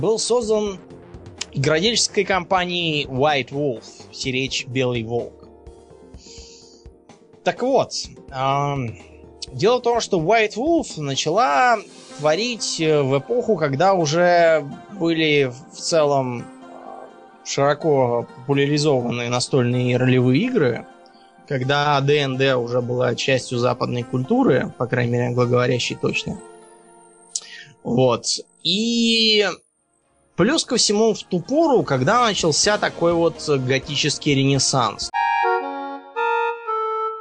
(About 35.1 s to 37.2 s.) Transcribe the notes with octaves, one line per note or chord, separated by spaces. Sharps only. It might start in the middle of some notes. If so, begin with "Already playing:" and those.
G5 G#5 A#5
F#4 A#4
C#4
A#4 A5 D#6
A4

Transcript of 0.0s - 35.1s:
был создан игродельческой компанией White Wolf, сиречь Белый Волк. Так вот, дело в том, что White Wolf начала творить в эпоху, когда уже были в целом широко популяризованы настольные ролевые игры, когда ДНД уже была частью западной культуры, по крайней мере, англоговорящей точно. Вот. И плюс ко всему в ту пору, когда начался такой вот готический ренессанс,